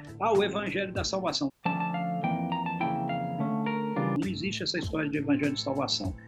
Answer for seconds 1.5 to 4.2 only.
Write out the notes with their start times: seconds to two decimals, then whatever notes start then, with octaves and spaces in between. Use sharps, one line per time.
1.65 D3 F3 A3 C#4 A5
1.80 A5
1.94 F5
2.23 F2 E3 A#3 G5
2.52 A#5
2.66 A5
2.80 F2 C#3 E3 A#3 E4 G5
3.09 F5
3.39 D3 A3 C#4
3.66 A#4
3.96 C#3 E3 G3 D4 F4